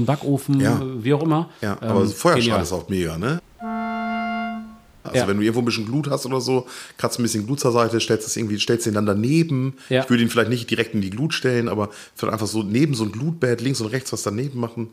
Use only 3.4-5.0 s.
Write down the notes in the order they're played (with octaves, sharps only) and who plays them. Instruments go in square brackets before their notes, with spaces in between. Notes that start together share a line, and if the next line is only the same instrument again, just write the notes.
[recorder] A3 [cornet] F5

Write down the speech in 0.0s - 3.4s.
im Backofen, Ja. wie auch immer. Ja, Ähm, aber Feuerschale genial. ist auch mega, ne?